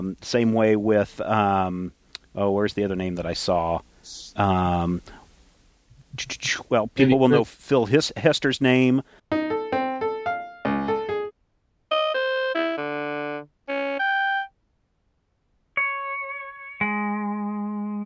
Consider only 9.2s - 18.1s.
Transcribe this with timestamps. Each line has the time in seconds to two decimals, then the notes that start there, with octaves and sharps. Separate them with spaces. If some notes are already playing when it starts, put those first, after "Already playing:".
9.32 D#4
9.50 A4
9.72 C4
10.01 A4
10.26 F5
10.65 C#2
10.88 A4
11.09 G#4
11.91 D#5
12.14 C5
12.55 E4
12.77 D3
13.68 C#4
13.99 G5
15.77 C#5
16.81 G#3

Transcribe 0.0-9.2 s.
Um, same way with, um, oh, where's the other name that I saw? Um, well, people will know Phil His- Hester's name.